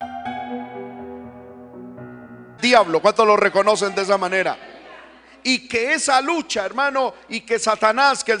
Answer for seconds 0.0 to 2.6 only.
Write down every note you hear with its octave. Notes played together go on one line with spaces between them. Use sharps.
E2 F5 G5
B2 F#5 G#5
B3
G3
E2
B2
E2
F#3
B1
A#2